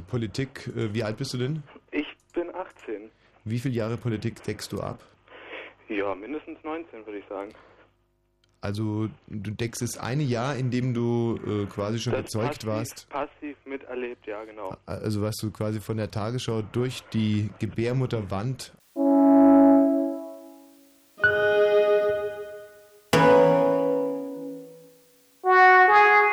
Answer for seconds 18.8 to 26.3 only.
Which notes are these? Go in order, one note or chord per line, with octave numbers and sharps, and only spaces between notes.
C#4 E4
G#4 D#5 F#6
E3 B3 C#4 A#4
F#4
G#4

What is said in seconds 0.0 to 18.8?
Politik, äh, wie alt bist du denn? Ich bin 18. Wie viele Jahre Politik deckst du ab? Ja, mindestens 19, würde ich sagen. Also du deckst das eine Jahr, in dem du äh, quasi schon Das erzeugt passiv, warst. Passiv miterlebt, ja, genau. Also was du quasi von der Tagesschau durch die Gebärmutterwand